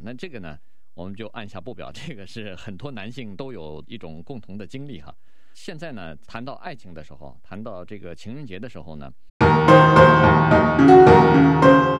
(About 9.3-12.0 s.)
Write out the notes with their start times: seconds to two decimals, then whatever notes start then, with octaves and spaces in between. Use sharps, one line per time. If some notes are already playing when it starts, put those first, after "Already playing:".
9.41 D#2 A#4
9.68 D#3 C5
9.96 D#2 C5
10.23 D#2
10.51 D#2 D#4
10.79 C#3
10.88 F#4
11.07 D#2 A#4
11.34 C#3
11.62 C#3 C5